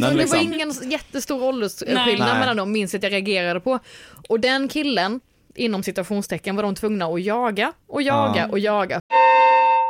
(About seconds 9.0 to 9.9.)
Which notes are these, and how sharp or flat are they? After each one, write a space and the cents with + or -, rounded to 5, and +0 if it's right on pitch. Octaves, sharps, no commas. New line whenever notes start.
C5 +0 A#5 -40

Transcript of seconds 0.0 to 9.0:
och det liksom. var ingen jättestor åldersskillnad mellan dem, minns att jag reagerade på. Och den killen, inom citationstecken, var de tvungna att jaga och jaga Ja. och jaga